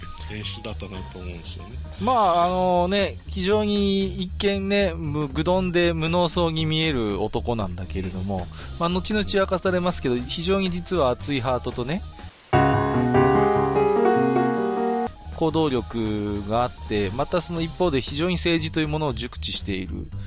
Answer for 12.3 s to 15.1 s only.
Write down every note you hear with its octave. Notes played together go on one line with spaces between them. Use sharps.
C#2 F#4
C#2
B2
C#2 G4
G#3
C#2
G3 G#4
A#3
F#4
C3
A#3 F#4
G3
A#3